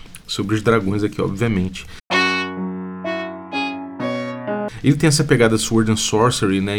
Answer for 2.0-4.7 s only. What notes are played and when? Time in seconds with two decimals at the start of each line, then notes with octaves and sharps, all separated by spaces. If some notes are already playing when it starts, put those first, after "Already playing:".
2.10 F#2 F#4
2.57 F#3
3.04 E4 F#4
3.52 C#4 G#4
3.99 B2 C#5
4.47 G#3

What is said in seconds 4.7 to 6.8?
Ele tem essa pegada Sword and Sorcery, né?